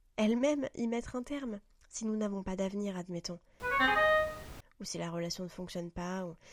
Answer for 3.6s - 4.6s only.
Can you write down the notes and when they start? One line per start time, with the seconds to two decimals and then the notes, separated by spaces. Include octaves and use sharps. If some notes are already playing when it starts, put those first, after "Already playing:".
3.63 B4
3.71 C#5
3.79 C4
3.88 G#4
3.96 D#5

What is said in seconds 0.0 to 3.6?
elle-même y mettre un terme si nous n'avons pas d'avenir, admettons